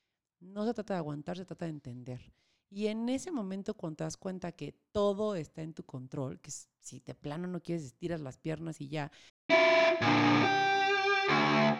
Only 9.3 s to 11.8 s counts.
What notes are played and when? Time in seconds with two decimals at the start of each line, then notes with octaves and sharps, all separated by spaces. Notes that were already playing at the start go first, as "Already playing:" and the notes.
9.50 E4 F4
10.01 A#2 D3
10.43 G4
11.28 D2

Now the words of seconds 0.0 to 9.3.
no se trata de aguantar, se trata de entender. Y en ese momento, cuando te das cuenta que todo está en tu control, que si de plano no quieres, estiras las piernas y ya,